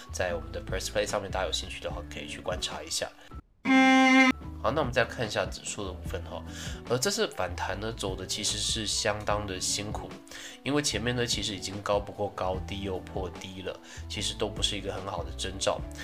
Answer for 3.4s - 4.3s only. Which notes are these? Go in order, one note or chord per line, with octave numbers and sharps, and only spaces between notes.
C4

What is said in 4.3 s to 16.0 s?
好，那我们再看一下指数的部分哈，而这次反弹呢走的其实是相当的辛苦，因为前面呢其实已经高不过高，低又破低了，其实都不是一个很好的征兆。